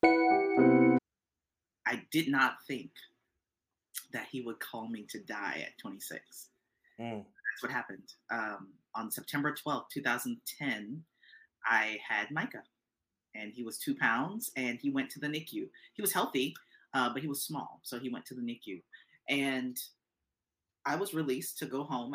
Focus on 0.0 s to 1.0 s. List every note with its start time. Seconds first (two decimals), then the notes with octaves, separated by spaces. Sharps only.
0.03 E4 B4 F#5 C#7
0.31 G4
0.57 C3 B3 C4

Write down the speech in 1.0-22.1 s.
I did not think that He would call me to die at 26. Mm. That's what happened. Um, on September 12th, 2010, I had Micah and he was two pounds and he went to the NICU. He was healthy, uh, but he was small, so he went to the NICU. And I was released to go home.